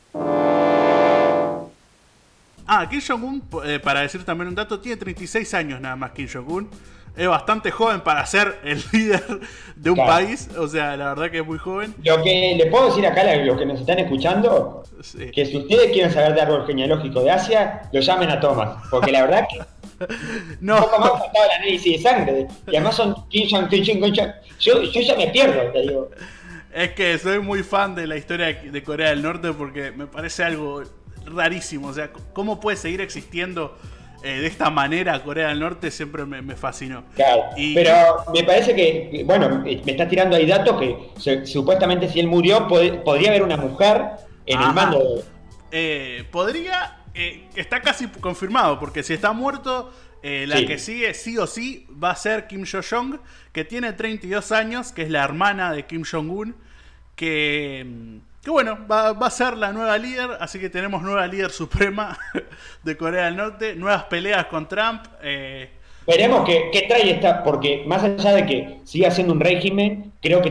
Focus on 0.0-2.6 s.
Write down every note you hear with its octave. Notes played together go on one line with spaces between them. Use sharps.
E2 G#2 D3 E3 D4 F4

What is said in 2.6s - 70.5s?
Ah, Kim Jong-un, eh, para decir también un dato, tiene 36 años nada más Kim Jong-un. Es bastante joven para ser el líder de un país. O sea, la verdad que es muy joven. Lo que le puedo decir acá a los que nos están escuchando, que si ustedes quieren saber de árbol genealógico de Asia, lo llamen a Thomas. Porque la verdad que no. Un poco más faltaba el análisis de sangre. Y además son Kim Jong, Kim Jong, Yo, yo ya me pierdo, te digo. Es que soy muy fan de la historia de Corea del Norte porque me parece algo rarísimo. O sea, ¿cómo puede seguir existiendo eh, de esta manera Corea del Norte? Siempre me, fascinó. Claro, pero me parece que, bueno, me está tirando ahí datos que supuestamente si él murió podría haber una mujer en el mando. Eh, podría, eh, está casi confirmado, porque si está muerto eh, la que sigue sí o sí va a ser Kim Jo-jong, que tiene 32 años, que es la hermana de Kim Jong-un, que, que bueno, va, a ser la nueva líder, así que tenemos nueva líder suprema de Corea del Norte, nuevas peleas con Trump. Eh. Veremos qué, trae esta, porque más allá de que siga siendo un régimen, creo que